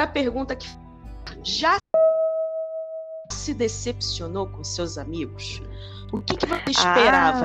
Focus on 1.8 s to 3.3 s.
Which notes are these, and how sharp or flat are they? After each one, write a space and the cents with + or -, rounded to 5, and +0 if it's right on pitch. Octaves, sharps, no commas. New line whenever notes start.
E5 -45